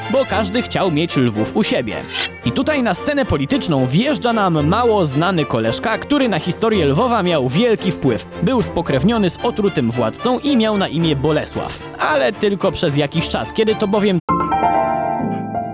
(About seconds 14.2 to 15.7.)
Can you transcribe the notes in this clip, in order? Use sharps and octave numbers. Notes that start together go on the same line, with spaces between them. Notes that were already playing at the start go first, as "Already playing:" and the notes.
D2 D3 F3 C6 E6
C6 E6
G5 A#5
F5 A5
E5 G5
A2 E3 G3 C4
F5